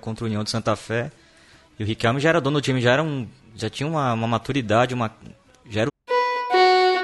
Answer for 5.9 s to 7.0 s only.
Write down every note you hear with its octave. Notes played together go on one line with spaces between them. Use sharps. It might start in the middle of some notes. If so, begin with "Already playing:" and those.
B4
F#4